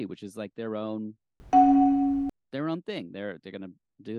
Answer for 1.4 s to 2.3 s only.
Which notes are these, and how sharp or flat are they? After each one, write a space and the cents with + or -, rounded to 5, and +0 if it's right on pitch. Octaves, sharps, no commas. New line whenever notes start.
C#4 +0 F#5 +0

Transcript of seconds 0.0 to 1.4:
which is like their own,